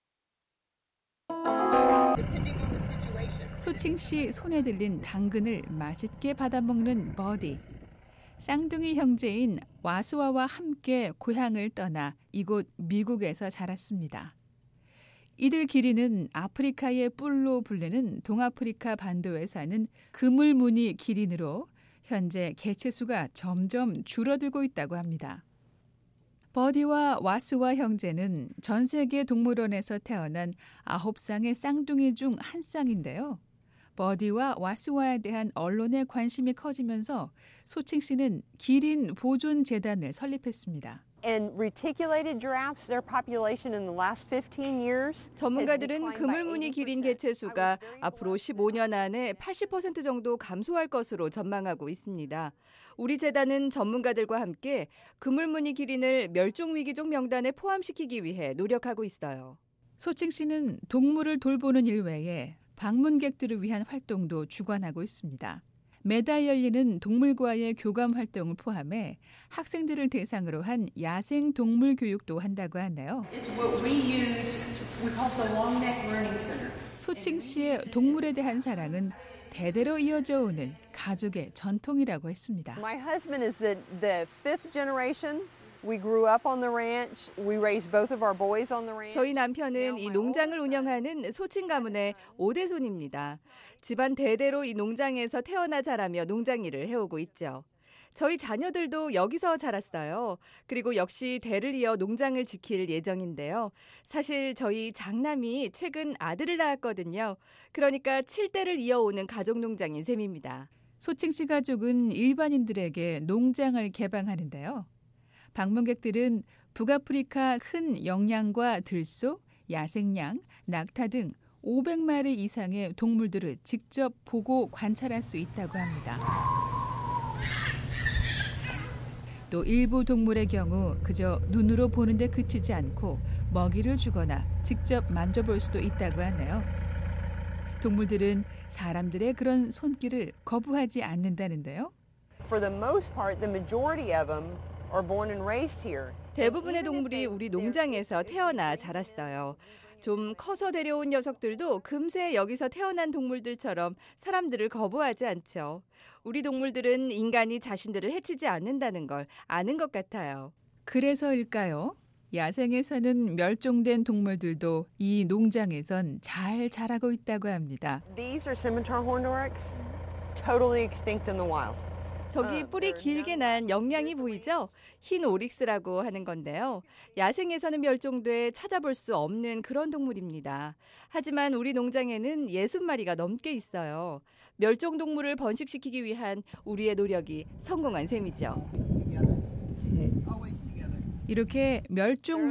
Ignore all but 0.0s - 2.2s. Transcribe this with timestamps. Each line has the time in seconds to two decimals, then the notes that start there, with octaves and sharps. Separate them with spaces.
1.30 E4
1.44 A3 C4 E4 A#4
1.59 F#4 G#4
1.71 B3 C4 D#5
1.88 F3 C4